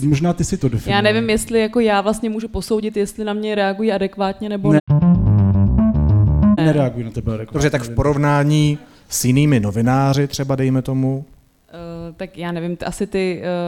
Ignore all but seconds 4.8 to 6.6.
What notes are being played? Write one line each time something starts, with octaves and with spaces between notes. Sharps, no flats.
D3
F3
G#1
G#2
G2
G2
B1
A3
D2
G#2
D2
G#3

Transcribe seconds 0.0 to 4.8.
Možná ty si to definuješ. Já nevím, jestli jako já vlastně můžu posoudit, jestli na mě reagují adekvátně nebo ne.